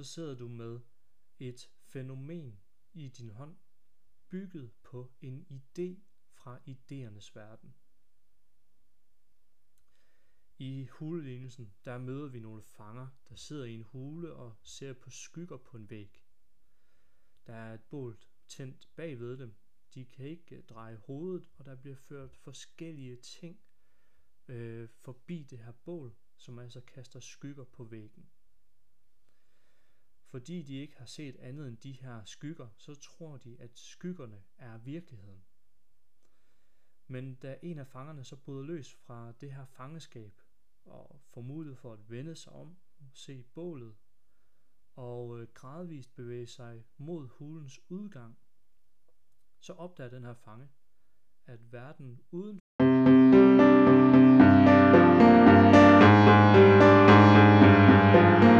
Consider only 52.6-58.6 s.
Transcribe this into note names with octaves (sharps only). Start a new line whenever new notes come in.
C3
C3
G3
D4
C3
C3
G2
D4
F3
A#3
G2
D4
G#2
G#2
G3
D4
G#2
G#2
G2
G2
F3
A#3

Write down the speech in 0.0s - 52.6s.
sidder du med et fænomen i din hånd, bygget på en idé fra idéernes verden. I hulelignelsen, der møder vi nogle fanger, der sidder i en hule og ser på skygger på en væg. Der er et bål tændt bagved dem. De kan ikke øh, dreje hovedet, og der bliver ført forskellige ting øh, forbi det her bål, som altså kaster skygger på væggen. Fordi de ikke har set andet end de her skygger, så tror de, at skyggerne er virkeligheden. Men da en af fangerne så bryder løs fra det her fangeskab og får mulighed for at vende sig om, se bålet og øh, gradvist bevæge sig mod hulens udgang, så opdager den her fange, at verden uden